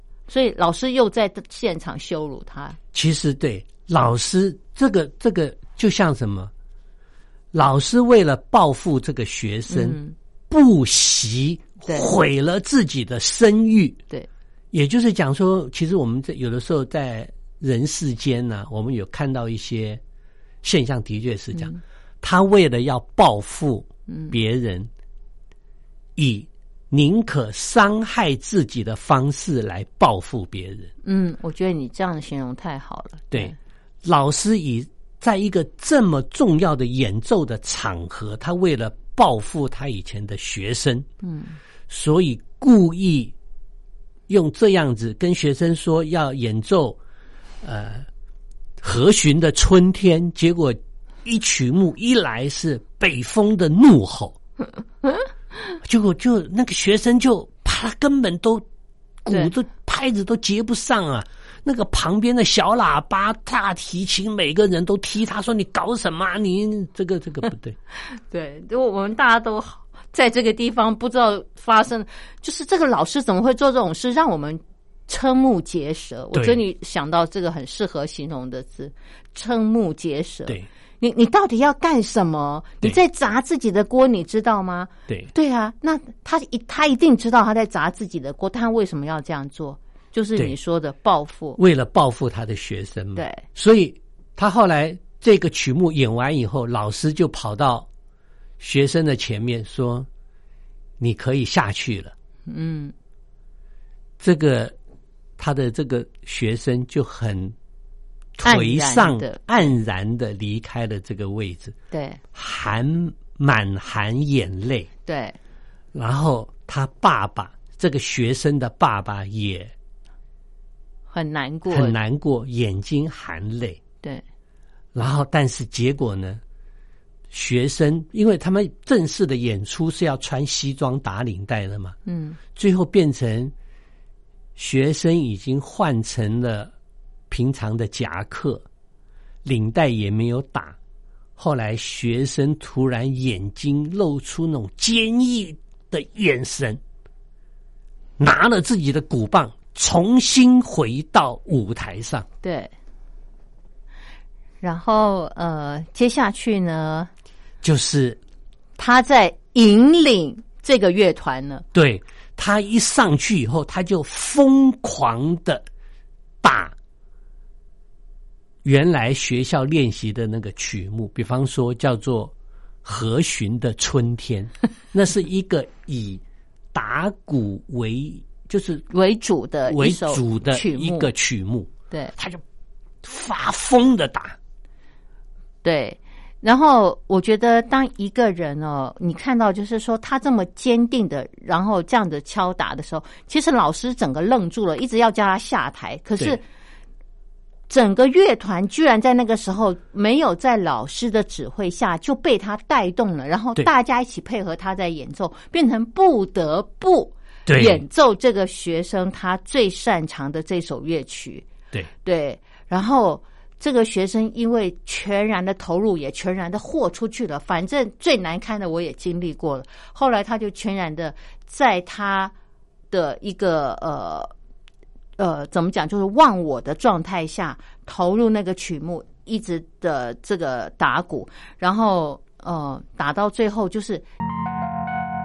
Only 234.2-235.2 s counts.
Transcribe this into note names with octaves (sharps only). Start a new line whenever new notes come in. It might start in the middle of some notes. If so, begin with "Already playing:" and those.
Already playing: F2 C#3 F3 A3 A#5
C6
F#5
F5
F#5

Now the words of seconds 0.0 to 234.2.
所以老师又在现场羞辱他。其实对老师这个这个就像什么？老师为了报复这个学生，嗯不惜毁了自己的声誉。对，也就是讲说，其实我们在有的时候在人世间呢，我们有看到一些现象，的确是这样。他为了要报复别人，以宁可伤害自己的方式来报复别人。嗯，我觉得你这样的形容太好了。对，老师以在一个这么重要的演奏的场合，他为了报复他以前的学生，嗯，所以故意用这样子跟学生说要演奏呃和弦的春天，结果一曲目一来是北风的怒吼，结果就那个学生就怕他根本都鼓对都拍子都接不上啊。那个旁边的小喇叭、大提琴，每个人都踢他说：“你搞什么啊？你这个这个不对。对，如果我们大家都在这个地方不知道发生，就是这个老师怎么会做这种事，让我们瞠目结舌。我对觉得你想到这个很适合形容的字，瞠目结舌。对你你到底要干什么？你在砸自己的锅，你知道吗？对对啊，那他一他一定知道他在砸自己的锅，他为什么要这样做？就是你说的报复。为了报复他的学生嘛。对，所以他后来这个曲目演完以后，老师就跑到学生的前面说：“你可以下去了。嗯，”这个他的这个学生就很颓丧的、黯然的离开了这个位置，对含满含眼泪。对然后他爸爸，这个学生的爸爸也很难过，很难过，眼睛含泪。对然后，但是结果呢？学生因为他们正式的演出是要穿西装打领带的嘛，嗯最后变成学生已经换成了平常的夹克，领带也没有打。后来学生突然眼睛露出那种坚毅的眼神，拿了自己的鼓棒，重新回到舞台上。对。然后呃，接下去呢，就是他在引领这个乐团呢，对他一上去以后，他就疯狂的把原来学校练习的那个曲目，比方说叫做《和弦的春天》，那是一个以打鼓为就是为主的为主的曲一个曲目，对。他就发疯的打。对，然后我觉得，当一个人哦，你看到就是说他这么坚定的，然后这样子敲打的时候，其实老师整个愣住了，一直要叫他下台。可是整个乐团居然在那个时候没有在老师的指挥下就被他带动了，然后大家一起配合他在演奏，变成不得不对演奏这个学生他最擅长的这首乐曲。对对，然后这个学生因为全然的投入，也全然的豁出去了。反正最难堪的我也经历过了。后来他就全然的在他的一个呃呃怎么讲，就是忘我的状态下投入那个曲目，一直的这个打鼓，然后呃打到最后就是